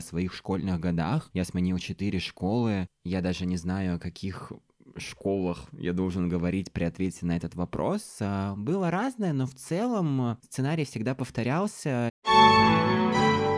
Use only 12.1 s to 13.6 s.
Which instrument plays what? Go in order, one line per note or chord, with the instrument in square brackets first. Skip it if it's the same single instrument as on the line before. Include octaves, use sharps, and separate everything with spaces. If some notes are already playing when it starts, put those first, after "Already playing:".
[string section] G1 G2 F#3 A3 A5 C#6
A1 A2 E3
A2 F#3 B3
G1 F#2 D3 F#3 G5 B5